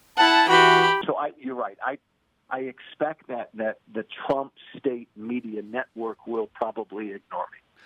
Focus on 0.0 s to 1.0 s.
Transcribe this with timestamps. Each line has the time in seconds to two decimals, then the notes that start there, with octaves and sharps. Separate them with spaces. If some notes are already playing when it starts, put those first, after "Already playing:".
0.17 E4 F#5 A5
0.48 E3 F#4 G4 B5